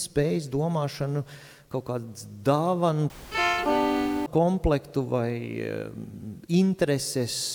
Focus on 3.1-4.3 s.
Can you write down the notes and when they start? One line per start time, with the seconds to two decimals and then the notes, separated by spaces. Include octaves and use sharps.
3.32 F4 A4
3.66 B3 D4 G4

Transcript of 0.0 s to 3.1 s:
spējas, domāšanu, kaut kādu dāvanu